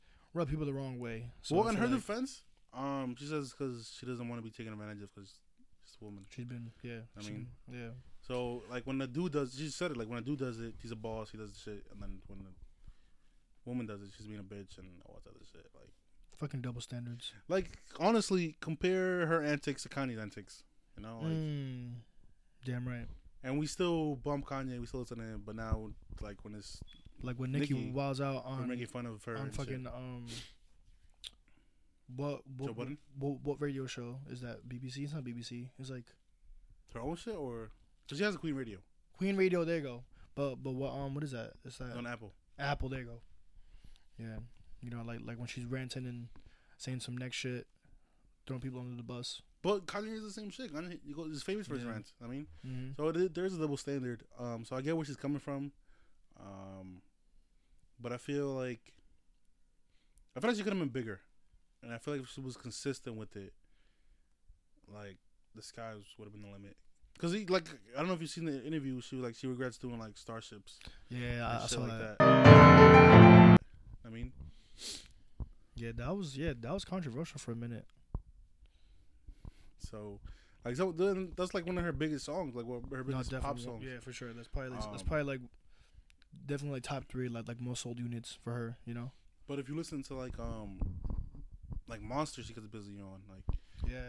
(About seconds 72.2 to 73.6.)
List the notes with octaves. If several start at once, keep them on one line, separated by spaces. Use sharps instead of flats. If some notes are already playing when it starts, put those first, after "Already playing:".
Already playing: C2 C3 D#3 D5 D#5
F1 D#2 D3 D5
A4
A4
G5
A#1 A2 F3 A5
G5
A5